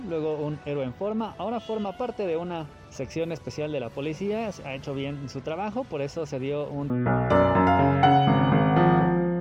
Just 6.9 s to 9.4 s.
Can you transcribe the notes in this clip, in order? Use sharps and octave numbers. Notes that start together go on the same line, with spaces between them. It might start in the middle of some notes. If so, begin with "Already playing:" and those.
Already playing: B2
B1
F#2 D5
F#2
F5
C#3
C#3 F#5
G#1
G#1
F3
F3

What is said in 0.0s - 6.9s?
luego un héroe en forma, ahora forma parte de una sección especial de la policía, ha hecho bien su trabajo, por eso se dio un